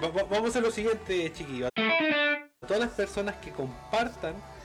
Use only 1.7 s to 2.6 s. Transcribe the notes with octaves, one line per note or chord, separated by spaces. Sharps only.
A3
E4
D#4
D4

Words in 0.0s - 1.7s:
va- va- vamos a hacer lo siguiente, chiquillos.